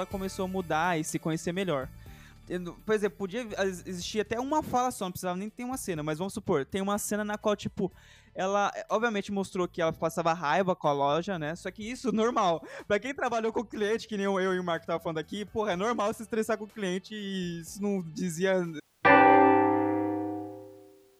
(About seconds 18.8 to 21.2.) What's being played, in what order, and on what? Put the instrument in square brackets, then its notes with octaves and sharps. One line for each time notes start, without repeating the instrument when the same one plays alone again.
[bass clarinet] G#2 [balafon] C#4 C#5 D6 [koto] G4 [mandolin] B4 A5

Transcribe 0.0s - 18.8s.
ela começou a mudar e se conhecer melhor. Por exemplo, podia ex- existir até uma fala só, não precisava nem ter uma cena, mas vamos supor, tem uma cena na qual, tipo, ela obviamente mostrou que ela passava raiva com a loja, né? Só que isso, normal. Pra quem trabalhou com o cliente, que nem eu e o Marco tava falando aqui, porra, é normal se estressar com o cliente e isso não dizia